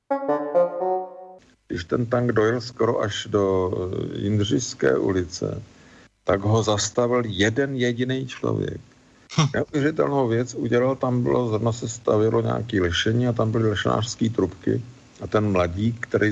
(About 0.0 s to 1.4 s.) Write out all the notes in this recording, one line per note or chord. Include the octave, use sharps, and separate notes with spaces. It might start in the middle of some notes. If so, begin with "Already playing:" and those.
C#4
D3
F3
F#3